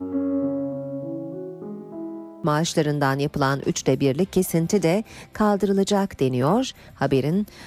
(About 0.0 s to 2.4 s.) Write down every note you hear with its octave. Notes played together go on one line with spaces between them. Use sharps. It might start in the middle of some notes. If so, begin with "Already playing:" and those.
Already playing: F#2
C#4
C#3
C#4
E3
F#4
G#3
E4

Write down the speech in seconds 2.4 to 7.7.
Maaşlarından yapılan üçte birlik kesinti de kaldırılacak deniyor haberin